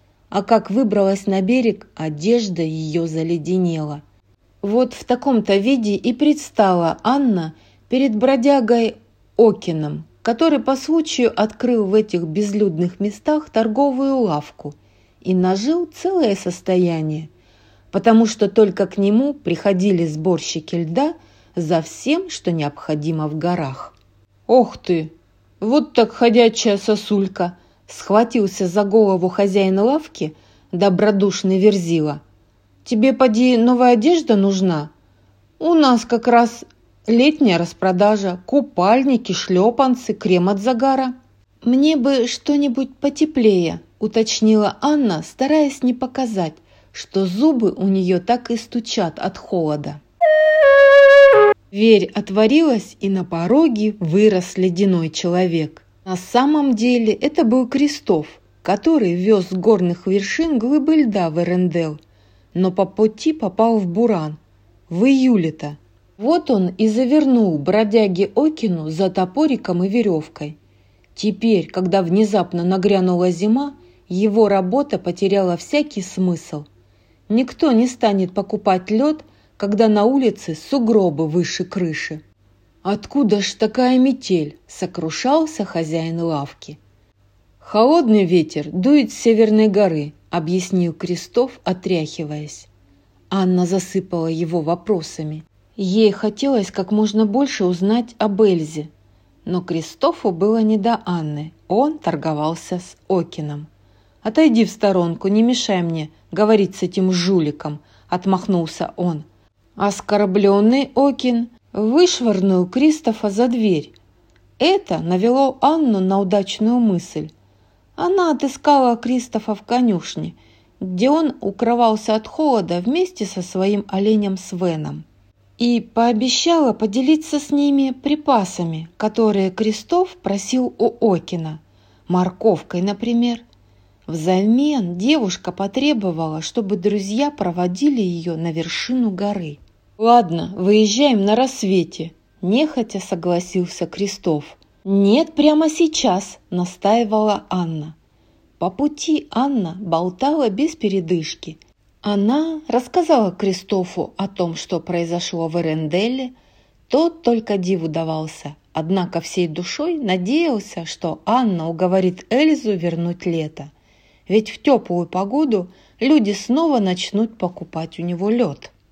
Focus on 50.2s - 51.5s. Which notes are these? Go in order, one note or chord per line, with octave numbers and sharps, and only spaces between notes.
F5
D#5
D#5
C#5
G#4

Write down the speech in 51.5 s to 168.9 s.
Дверь отворилась, и на пороге вырос ледяной человек. На самом деле это был Крестов, который вез с горных вершин глыбы льда в Эрендел, но по пути попал в Буран. В июле-то. Вот он и завернул бродяге Окину за топориком и веревкой. Теперь, когда внезапно нагрянула зима, его работа потеряла всякий смысл. Никто не станет покупать лед, когда на улице сугробы выше крыши. «Откуда ж такая метель?»– сокрушался хозяин лавки. «Холодный ветер дует с северной горы»,– объяснил Крестов, отряхиваясь. Анна засыпала его вопросами. Ей хотелось как можно больше узнать об Эльзе, но Кристофу было не до Анны, он торговался с Окином. «Отойди в сторонку, не мешай мне говорить с этим жуликом»,– отмахнулся он. Оскорбленный Окин вышвырнул Кристофа за дверь. Это навело Анну на удачную мысль. Она отыскала Кристофа в конюшне, где он укрывался от холода вместе со своим оленем Свеном и пообещала поделиться с ними припасами, которые Крестов просил у Окина, морковкой, например. Взамен девушка потребовала, чтобы друзья проводили ее на вершину горы. «Ладно, выезжаем на рассвете»,– нехотя согласился Крестов. «Нет, прямо сейчас»,– настаивала Анна. По пути Анна болтала без передышки– она рассказала Кристофу о том, что произошло в Эренделе. Тот только диву давался, однако всей душой надеялся, что Анна уговорит Эльзу вернуть лето. Ведь в теплую погоду люди снова начнут покупать у него лед.